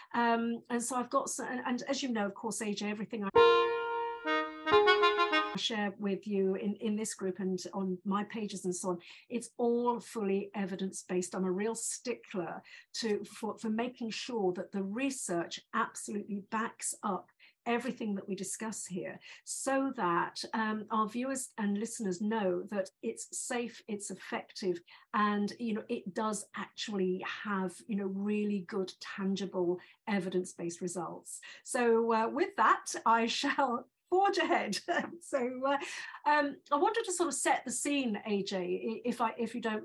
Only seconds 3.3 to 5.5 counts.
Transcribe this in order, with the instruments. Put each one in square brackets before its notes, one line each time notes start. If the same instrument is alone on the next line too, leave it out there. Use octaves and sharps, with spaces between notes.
[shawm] F4 [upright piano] A#4
[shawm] D#4
D#4
[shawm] F4 [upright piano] G#4
[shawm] F#4
F4
F4
D#4